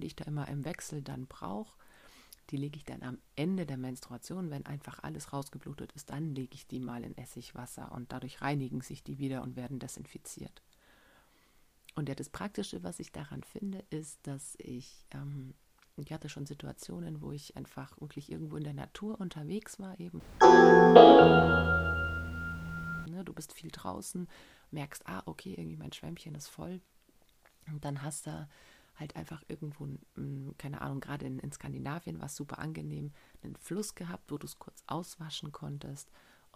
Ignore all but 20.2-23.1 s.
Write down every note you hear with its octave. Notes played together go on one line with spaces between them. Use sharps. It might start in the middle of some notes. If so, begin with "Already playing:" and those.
F3 B3 F#4 G4 A4 G#6
A#3 B3 C#4 E4 G#4
E2 F6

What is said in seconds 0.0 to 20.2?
die ich da immer im Wechsel dann brauche. Die lege ich dann am Ende der Menstruation, wenn einfach alles rausgeblutet ist, dann lege ich die mal in Essigwasser und dadurch reinigen sich die wieder und werden desinfiziert. Und ja, das Praktische, was ich daran finde, ist, dass ich, ähm, ich hatte schon Situationen, wo ich einfach wirklich irgendwo in der Natur unterwegs war, eben,